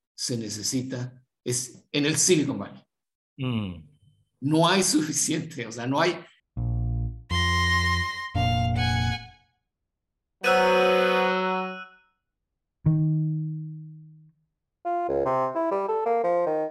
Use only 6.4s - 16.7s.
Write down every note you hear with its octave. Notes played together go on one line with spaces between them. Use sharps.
A#1
F2 C6 A#6
F1 A#2 D4 F5
F#5 G#5
F#3 B3 C5 E6 F#6 D#7
D#3
F4
C#2
C3
E4
G3
A4
A#3
F3
D#3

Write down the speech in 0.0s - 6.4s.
se necesita es en el Silicon Valley. Mm. No hay suficiente, o sea, no hay,